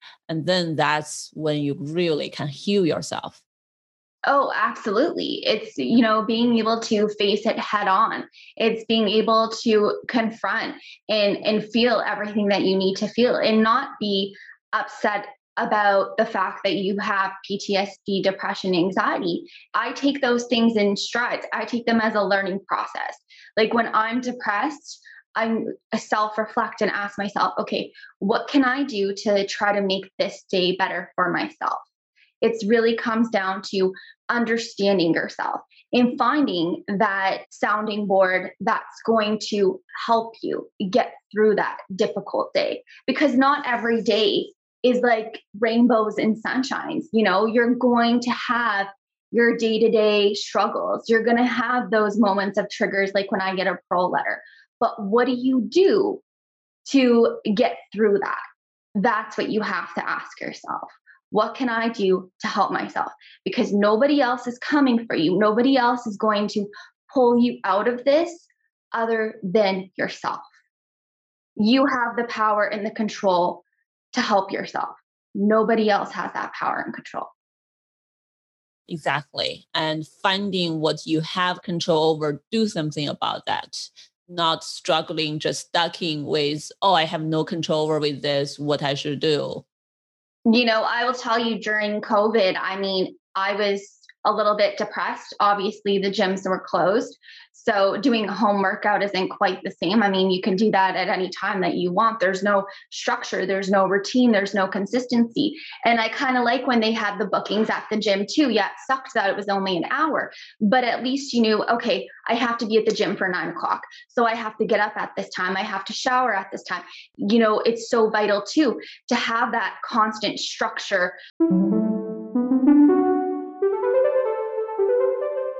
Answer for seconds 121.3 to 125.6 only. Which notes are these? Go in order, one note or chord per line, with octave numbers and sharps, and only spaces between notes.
E4
F#3
G3
A3
B3
C4
D4
F#4
G4
A4
B4
C5
D5
C5
A4
A4
A4
G4
B4
C5
D5
C5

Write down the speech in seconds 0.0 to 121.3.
And then that's when you really can heal yourself. Oh, absolutely. It's, you know, being able to face it head on. It's being able to confront and and feel everything that you need to feel and not be upset about the fact that you have PTSD, depression, anxiety. I take those things in strides. I take them as a learning process. Like when I'm depressed, I'm self reflect and ask myself, okay, what can I do to try to make this day better for myself? It really comes down to understanding yourself and finding that sounding board that's going to help you get through that difficult day. Because not every day is like rainbows and sunshines. You know, you're going to have your day to day struggles. You're going to have those moments of triggers, like when I get a pro letter. But what do you do to get through that? That's what you have to ask yourself. What can I do to help myself? Because nobody else is coming for you. Nobody else is going to pull you out of this other than yourself. You have the power and the control to help yourself. Nobody else has that power and control. Exactly. And finding what you have control over, do something about that. Not struggling, just stucking with, oh, I have no control over with this, what I should do. You know, I will tell you during COVID, I mean, I was a little bit depressed. Obviously, the gyms were closed. So doing a home workout isn't quite the same. I mean, you can do that at any time that you want. There's no structure, there's no routine, there's no consistency. And I kind of like when they had the bookings at the gym too. Yeah, it sucked that it was only an hour, but at least you knew, okay, I have to be at the gym for nine o'clock. So I have to get up at this time. I have to shower at this time. You know, it's so vital too to have that constant structure,